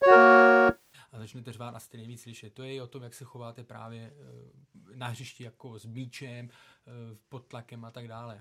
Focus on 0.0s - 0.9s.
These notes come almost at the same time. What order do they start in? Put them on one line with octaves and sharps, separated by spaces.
C#5 F#4 A#4 A#3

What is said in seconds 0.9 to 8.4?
a začnete řvát a jste nejvíc slyšet. To je i o tom, jak se chováte právě eh, na hřišti jako s míčem, eh, pod tlakem a tak dále.